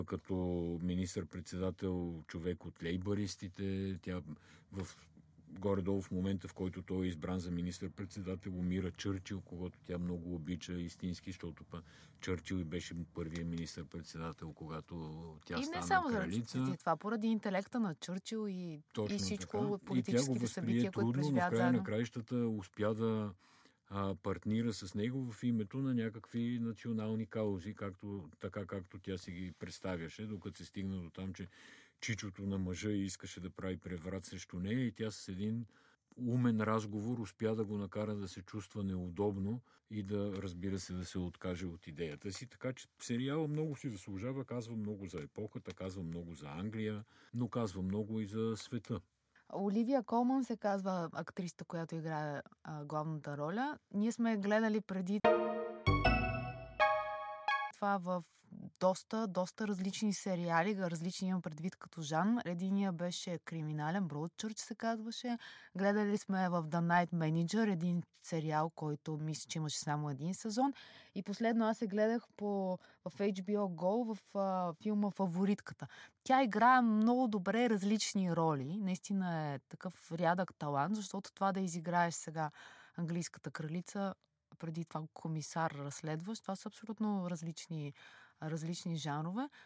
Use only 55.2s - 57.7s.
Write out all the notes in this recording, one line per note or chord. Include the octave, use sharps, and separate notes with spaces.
A3 F4 A#4 D#5
G1 G2 C#6
A1 B2 E5 F#5 E7
D#5 G#5 C#6
G#5 C#6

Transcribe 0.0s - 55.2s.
като министър-председател човек от лейбаристите. Тя в горе-долу в момента, в който той е избран за министър-председател, умира Чърчил, когато тя много обича истински, защото па Чърчил и беше първия министър-председател, когато тя и стана не само кралица. заради това, поради интелекта на Чърчил и, Точно и всичко така. политическите и събития, които трудно, но в преживяват края заедно. на краищата успя да а, партнира с него в името на някакви национални каузи, както, така както тя си ги представяше, докато се стигна до там, че чичото на мъжа искаше да прави преврат срещу нея и тя с един умен разговор успя да го накара да се чувства неудобно и да, разбира се, да се откаже от идеята си. Така че сериала много си заслужава, казва много за епохата, казва много за Англия, но казва много и за света. Оливия Колман се казва актрисата, която играе а, главната роля. Ние сме гледали преди